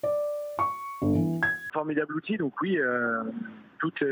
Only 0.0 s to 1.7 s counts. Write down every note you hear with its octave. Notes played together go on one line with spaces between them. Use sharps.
D5
C#6
G1
E3
G#6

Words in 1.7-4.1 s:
formidable outil. Donc oui, toute,